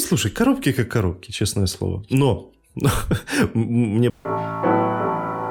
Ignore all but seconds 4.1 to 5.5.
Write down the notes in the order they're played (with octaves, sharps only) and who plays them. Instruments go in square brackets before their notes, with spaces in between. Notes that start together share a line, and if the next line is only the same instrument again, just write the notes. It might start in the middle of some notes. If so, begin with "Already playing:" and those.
[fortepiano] A1
A2 F#3 B3 E4
A1